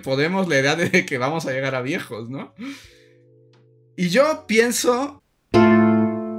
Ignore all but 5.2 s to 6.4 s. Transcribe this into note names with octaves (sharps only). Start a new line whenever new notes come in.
A2 A3 F4 A4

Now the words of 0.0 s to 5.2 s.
podemos la idea de que vamos a llegar a viejos, ¿no? Y yo pienso